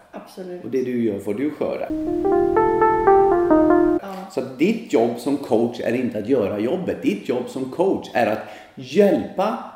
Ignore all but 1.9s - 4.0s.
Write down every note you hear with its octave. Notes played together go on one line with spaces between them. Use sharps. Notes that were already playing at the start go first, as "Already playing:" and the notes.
Already playing: D#4
F4
G4
F4
A4
A4
G4
F4
D#4
F4